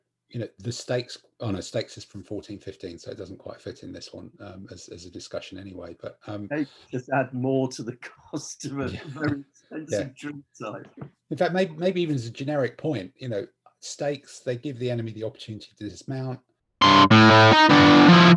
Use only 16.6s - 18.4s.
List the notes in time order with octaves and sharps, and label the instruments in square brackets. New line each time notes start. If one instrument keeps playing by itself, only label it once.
[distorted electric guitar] G2 C6
A2
A2
D#4
B3 D4
F3 E4